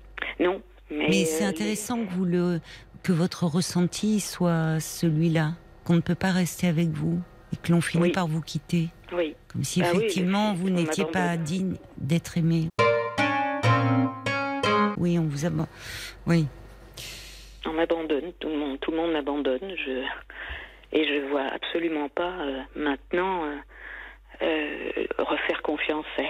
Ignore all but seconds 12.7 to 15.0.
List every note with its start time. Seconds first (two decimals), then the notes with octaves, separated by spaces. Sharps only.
12.79 A#4 C5 D5
13.18 C#4 D4
13.63 A#2 C4 C#4
14.26 C#4
14.63 G#3 C#4 C5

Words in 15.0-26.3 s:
Oui, on vous abandonne. Oui. on m'abandonne, tout le monde, tout le monde m'abandonne. Je et je vois absolument pas euh, maintenant euh, euh, refaire confiance